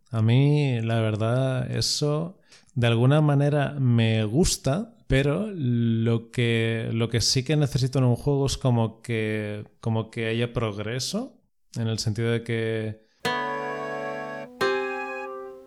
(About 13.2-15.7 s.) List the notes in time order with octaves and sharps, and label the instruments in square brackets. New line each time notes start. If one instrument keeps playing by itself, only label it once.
[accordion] D3 A3 C#5 [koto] B3
[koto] C4 [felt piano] G4 [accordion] G#5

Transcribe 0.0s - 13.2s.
A mí, la verdad, eso de alguna manera me gusta, pero lo que, lo que sí que necesito en un juego es como que, como que haya progreso, en el sentido de que